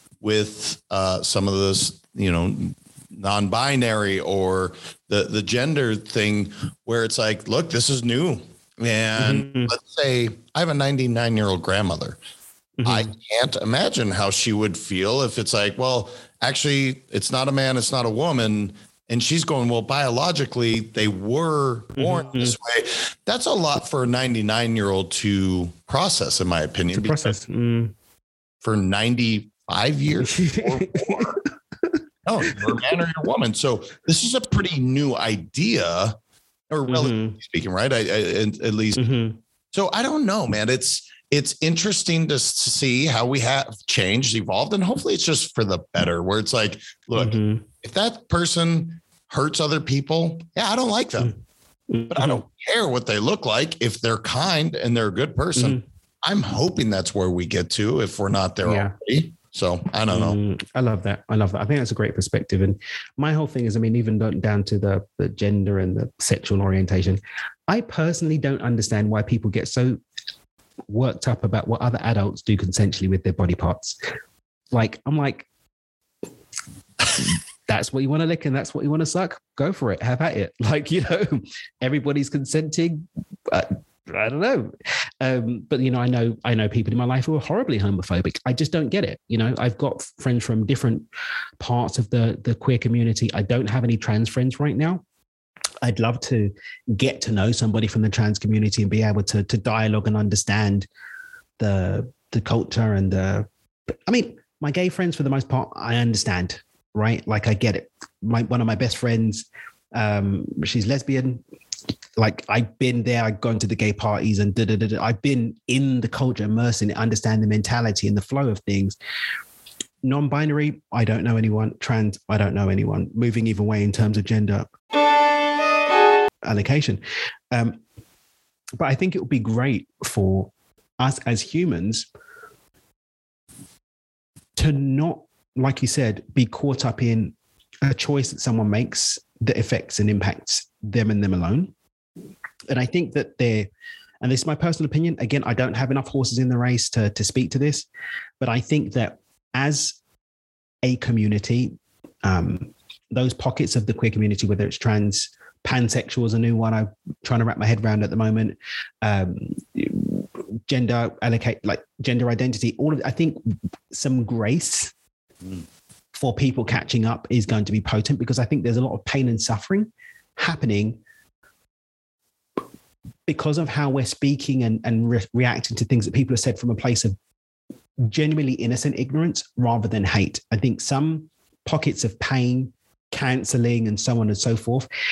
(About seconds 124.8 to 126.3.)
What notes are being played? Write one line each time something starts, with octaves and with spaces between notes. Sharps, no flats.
D4 A4
D#5
F#4 G#4 A4